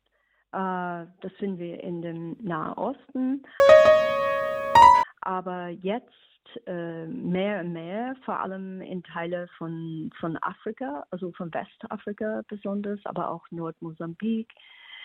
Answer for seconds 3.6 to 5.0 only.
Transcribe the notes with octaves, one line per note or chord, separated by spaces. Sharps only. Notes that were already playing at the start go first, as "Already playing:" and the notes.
Already playing: C#5
D#5
D#5
A#5
B5